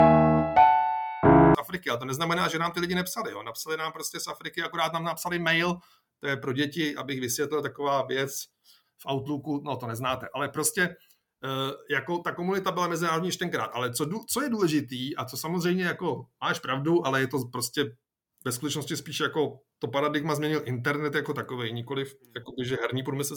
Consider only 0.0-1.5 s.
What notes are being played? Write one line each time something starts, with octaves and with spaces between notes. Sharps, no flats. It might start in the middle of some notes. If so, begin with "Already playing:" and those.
Already playing: D#2 D#3 E5 G#5
F#5 A5
C#2 C#3 E3